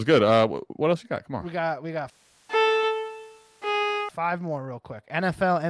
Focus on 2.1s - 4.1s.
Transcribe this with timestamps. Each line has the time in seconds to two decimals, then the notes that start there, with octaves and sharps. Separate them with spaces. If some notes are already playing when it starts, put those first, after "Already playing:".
2.51 A4
3.63 G#4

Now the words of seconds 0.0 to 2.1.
good. Uh, what else you got? Come on. We got we got